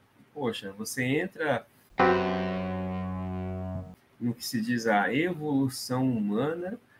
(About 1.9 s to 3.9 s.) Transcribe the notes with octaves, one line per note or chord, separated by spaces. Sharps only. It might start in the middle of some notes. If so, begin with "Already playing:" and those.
F#2 C4 F#4 G4 B4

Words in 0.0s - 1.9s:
poxa, você entra